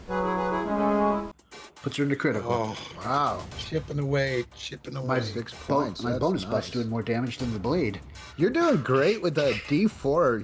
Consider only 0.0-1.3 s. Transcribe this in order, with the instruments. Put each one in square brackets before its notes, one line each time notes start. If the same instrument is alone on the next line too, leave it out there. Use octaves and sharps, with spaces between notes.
[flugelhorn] F#3 [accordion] G#4 B4
[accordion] E4 G#4
G#4 B4
E4 G#4
[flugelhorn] G#3 [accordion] A3 C#4
[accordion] A4
G#4
F#4
E4